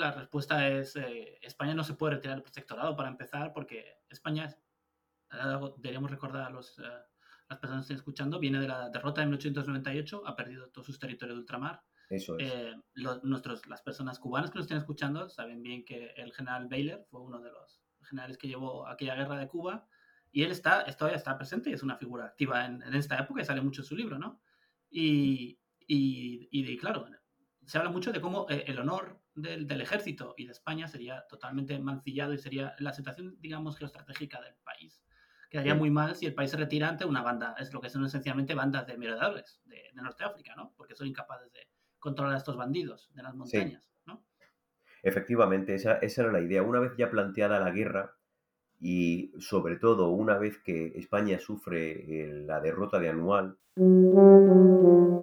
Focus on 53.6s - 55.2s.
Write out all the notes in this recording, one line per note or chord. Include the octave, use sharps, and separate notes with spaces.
F#3
G3
F#3
F3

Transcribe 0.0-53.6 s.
la respuesta es eh, España no se puede retirar del protectorado para empezar porque España, deberíamos recordar a los, eh, las personas que estén escuchando, viene de la derrota de 1898, ha perdido todos sus territorios de ultramar. Eso es. Eh, nuestros, las personas cubanas que nos estén escuchando saben bien que el general Baylor fue uno de los generales que llevó aquella guerra de Cuba y él está, todavía está presente y es una figura activa en, esta época y sale mucho en su libro, ¿no? Y, y, y claro, se habla mucho de cómo eh, el honor del, del, ejército y de España sería totalmente mancillado y sería la situación, digamos, geoestratégica del país. Quedaría muy mal si el país se retira ante una banda, es lo que son esencialmente bandas de miradores de, de Norte África, ¿no? Porque son incapaces de controlar a estos bandidos de las montañas, ¿no? Efectivamente, esa, esa era la idea. Una vez ya planteada la guerra, y sobre todo una vez que España sufre eh, la derrota de Anual